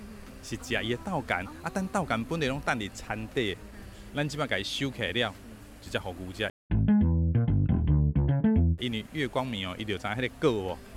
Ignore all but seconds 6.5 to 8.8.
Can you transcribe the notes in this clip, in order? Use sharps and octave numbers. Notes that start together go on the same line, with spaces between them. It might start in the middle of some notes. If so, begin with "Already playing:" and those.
G#1
G#3
E2
A#2
G1
D#1
D2
C#2
C#3
A3
E2